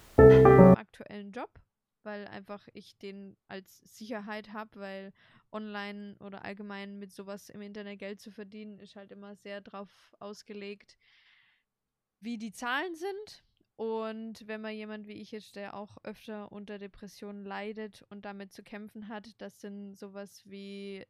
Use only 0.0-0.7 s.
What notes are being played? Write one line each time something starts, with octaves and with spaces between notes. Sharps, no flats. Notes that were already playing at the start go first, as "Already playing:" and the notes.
C2 A4
G4
F#3